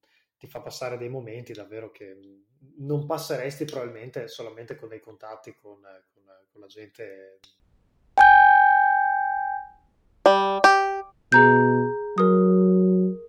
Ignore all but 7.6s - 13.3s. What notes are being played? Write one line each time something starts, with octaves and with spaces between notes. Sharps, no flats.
G5 G#5 G6
G3
G4
B2 G#4 A#5 G6
F#3 A#4 D#6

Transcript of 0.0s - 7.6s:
ti fa passare dei momenti davvero che non passeresti probabilmente solamente con dei contatti con, con, con la gente,